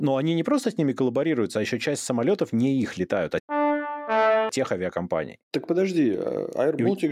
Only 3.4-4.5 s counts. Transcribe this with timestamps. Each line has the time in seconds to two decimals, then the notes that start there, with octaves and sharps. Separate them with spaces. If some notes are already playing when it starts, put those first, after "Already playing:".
3.50 D4
4.09 A3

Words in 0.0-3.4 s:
Но они не просто с ними коллаборируются, а еще часть самолетов не их летают, а